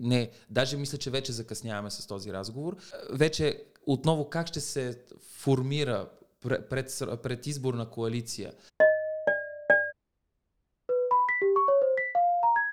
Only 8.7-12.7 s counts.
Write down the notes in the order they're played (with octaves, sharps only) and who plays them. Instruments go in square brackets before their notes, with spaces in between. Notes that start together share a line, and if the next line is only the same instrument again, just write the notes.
[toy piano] D#5
D5
D5
[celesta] B4
B5
B6
G4
C#6
C#5
C5
B6
F5
A#5
G#6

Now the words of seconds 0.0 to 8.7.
Не, даже мисля, че вече закъсняваме с този разговор. Вече отново как ще се формира пред, пред изборна коалиция,